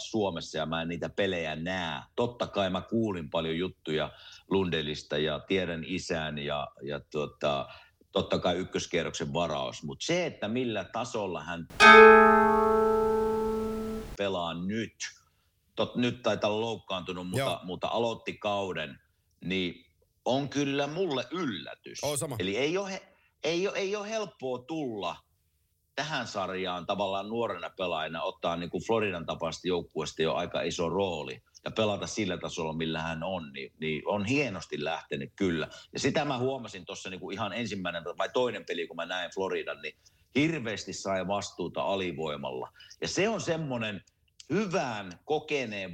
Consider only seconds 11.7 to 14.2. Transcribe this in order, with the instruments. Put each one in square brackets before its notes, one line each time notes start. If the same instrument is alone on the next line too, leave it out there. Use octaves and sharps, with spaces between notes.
[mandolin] A3 G#4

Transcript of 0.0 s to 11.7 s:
Suomessa ja mä en niitä pelejä näe. Totta kai mä kuulin paljon juttuja Lundelista ja tiedän isän ja, ja tuota, totta kai ykköskierroksen varaus. Mutta se, että millä tasolla hän